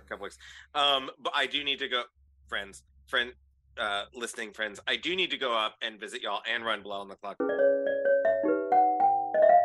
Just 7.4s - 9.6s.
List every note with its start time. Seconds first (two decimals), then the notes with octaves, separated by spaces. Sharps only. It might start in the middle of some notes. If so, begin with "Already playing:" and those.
Already playing: C#4 E4 G#4 B4
7.49 D5
7.59 C#5
7.86 D5
8.05 C#5
8.25 E5
8.43 D#4 G4 B4
8.72 F#5
9.00 G5
9.34 D#5
9.42 E5
9.49 F5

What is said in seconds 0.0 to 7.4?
couple weeks. Um, but I do need to go, friends, friend, uh, listening friends. I do need to go up and visit y'all and run Blood on the Clock